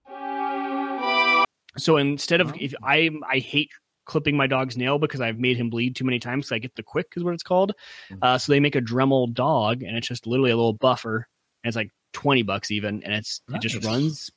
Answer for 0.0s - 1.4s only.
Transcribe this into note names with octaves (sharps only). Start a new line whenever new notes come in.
C#4 G4
B3 E4 G4 B5 D6